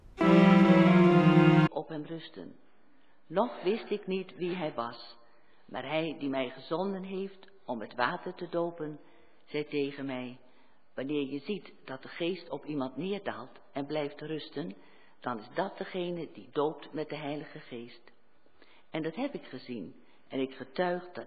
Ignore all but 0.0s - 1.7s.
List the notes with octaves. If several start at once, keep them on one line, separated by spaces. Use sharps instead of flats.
F3 G3 E4
E4
E3 F#3 E4
F4
D#3 F3